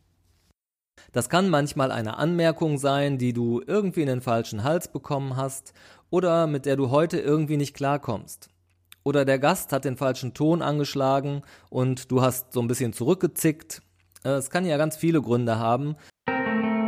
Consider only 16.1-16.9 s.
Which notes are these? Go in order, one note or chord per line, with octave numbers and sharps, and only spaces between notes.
C4 A#4
A3
A3